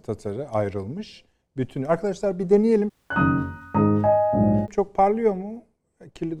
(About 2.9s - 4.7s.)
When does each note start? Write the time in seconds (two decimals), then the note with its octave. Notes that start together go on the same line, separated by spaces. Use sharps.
3.10 F#6
3.16 F#1 F#2 D#3 A#5 D#6
3.74 G#2 D#3 G#3 D#4 A#5 D#6
4.04 D#5 G#5
4.33 A#1 G#2 F#3 D#4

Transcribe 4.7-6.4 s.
çok parlıyor mu? Kirli